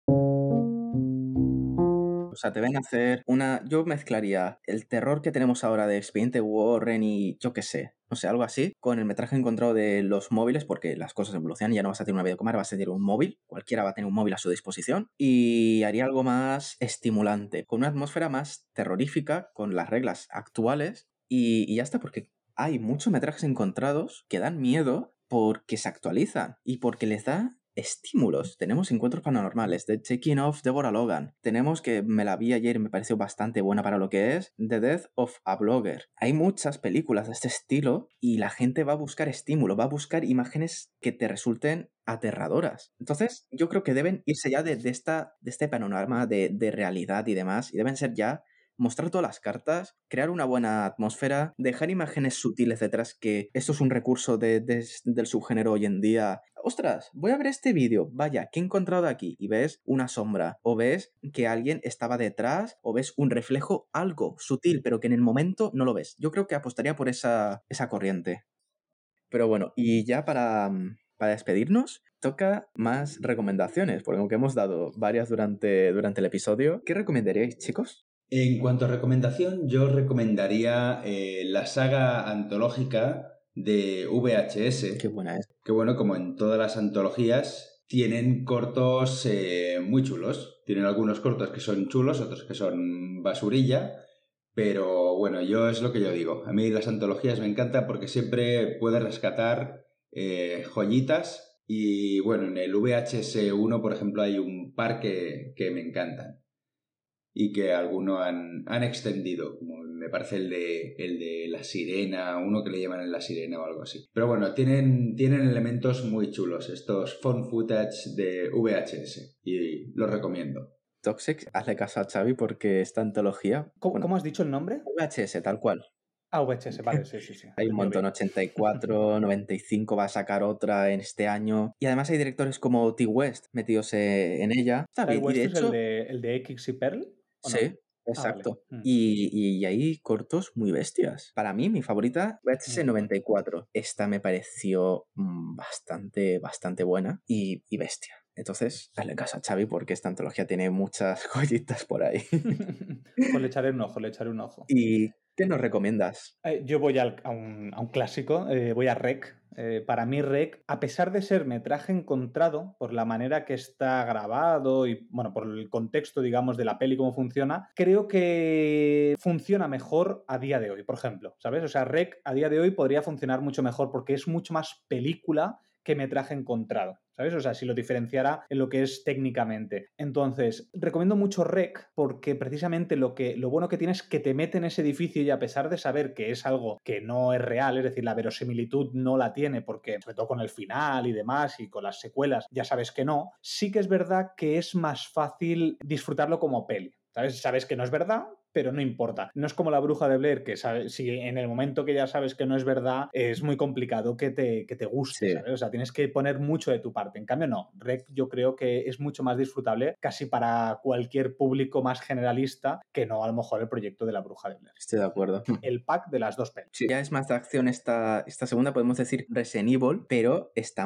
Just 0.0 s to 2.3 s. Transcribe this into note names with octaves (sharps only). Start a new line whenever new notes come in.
C#3
A#3
C3
C2
F3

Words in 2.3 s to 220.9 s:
O sea, te deben hacer una. Yo mezclaría el terror que tenemos ahora de Expediente Warren y yo qué sé. No sé, algo así, con el metraje encontrado de los móviles, porque las cosas evolucionan, ya no vas a tener una videocámara, vas a tener un móvil, cualquiera va a tener un móvil a su disposición, y haría algo más estimulante, con una atmósfera más terrorífica, con las reglas actuales, y, ya está, porque hay muchos metrajes encontrados que dan miedo porque se actualizan y porque les da estímulos. Tenemos encuentros paranormales, The Taking of Deborah Logan. Tenemos que me la vi ayer y me pareció bastante buena para lo que es The Death of a Blogger. Hay muchas películas de este estilo y la gente va a buscar estímulo, va a buscar imágenes que te resulten aterradoras. Entonces, yo creo que deben irse ya de, de esta, de este panorama de, de realidad y demás y deben ser ya mostrar todas las cartas, crear una buena atmósfera, dejar imágenes sutiles detrás, que esto es un recurso de, de, del subgénero hoy en día. Ostras, voy a ver este vídeo, vaya, ¿qué he encontrado aquí? Y ves una sombra, o ves que alguien estaba detrás, o ves un reflejo, algo sutil, pero que en el momento no lo ves. Yo creo que apostaría por esa, esa corriente. Pero bueno, y ya para, para despedirnos, toca más recomendaciones, porque aunque hemos dado varias durante, durante el episodio, ¿qué recomendaríais, chicos? En cuanto a recomendación, yo recomendaría eh, la saga antológica de VHS. Qué buena es. Que bueno, como en todas las antologías, tienen cortos eh, muy chulos. Tienen algunos cortos que son chulos, otros que son basurilla. Pero bueno, yo es lo que yo digo. A mí las antologías me encantan porque siempre puedes rescatar eh, joyitas. Y bueno, en el VHS 1, por ejemplo, hay un par que, que me encantan y que algunos han, han, extendido, como me parece el de, el de la sirena, uno que le llaman en la sirena o algo así. Pero bueno, tienen, tienen elementos muy chulos, estos phone footage de VHS, y los recomiendo. Toxic, hazle caso a Xavi porque esta antología... ¿Cómo, bueno, ¿cómo has dicho el nombre? VHS, tal cual. Ah, VHS, vale, sí, sí, sí. Hay un montón, 84, 95 va a sacar otra en este año. Y además hay directores como T. West metidos en ella. Está bien, West y de hecho... es el de, el de X y Pearl? Sí, no? exacto. Ah, vale. y, y, hay cortos muy bestias. Para mí, mi favorita, VHS 94. Esta me pareció mm, bastante, bastante buena y, y bestia. Entonces, dale caso a Xavi porque esta antología tiene muchas joyitas por ahí. pues le echaré un ojo, le echaré un ojo. ¿Y qué nos recomiendas? Eh, yo voy al, a, un, a, un, clásico, eh, voy a Rec. Eh, para mí Rec, a pesar de ser metraje encontrado, por la manera que está grabado y, bueno, por el contexto, digamos, de la peli, cómo funciona, creo que funciona mejor a día de hoy, por ejemplo, ¿sabes? O sea, Rec a día de hoy podría funcionar mucho mejor porque es mucho más película que metraje encontrado, ¿sabes? O sea, si lo diferenciara en lo que es técnicamente. Entonces, recomiendo mucho Rec porque precisamente lo, que, lo bueno que tiene es que te mete en ese edificio y a pesar de saber que es algo que no es real, es decir, la verosimilitud no la tiene porque, sobre todo con el final y demás y con las secuelas, ya sabes que no, sí que es verdad que es más fácil disfrutarlo como peli. ¿Sabes? Sabes que no es verdad, pero no importa. No es como la bruja de Blair, que sabe, si en el momento que ya sabes que no es verdad, es muy complicado que te, que te guste, sí. ¿sabes? O sea, tienes que poner mucho de tu parte. En cambio, no. Rec yo creo que es mucho más disfrutable casi para cualquier público más generalista que no a lo mejor el proyecto de la bruja de Blair. Estoy de acuerdo. El pack de las dos pelis. Sí, ya es más de acción esta, esta segunda, podemos decir Resident Evil, pero está